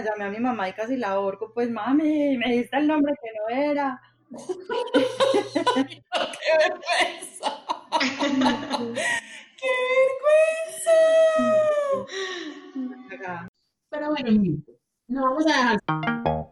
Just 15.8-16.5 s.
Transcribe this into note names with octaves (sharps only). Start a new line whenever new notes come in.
D#3 G5
F5
A#3 G5
D#2 G#5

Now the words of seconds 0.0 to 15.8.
Llamé a mi mamá y casi la ahorco. Pues, mami, me diste el nombre que no era. ¡Qué vergüenza! ¡Qué vergüenza! Pero bueno, no vamos a dejar